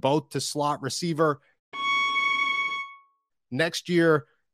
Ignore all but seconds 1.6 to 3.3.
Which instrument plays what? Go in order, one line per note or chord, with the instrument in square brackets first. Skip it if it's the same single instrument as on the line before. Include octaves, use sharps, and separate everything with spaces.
[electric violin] C#6 C#7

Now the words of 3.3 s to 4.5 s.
Next year,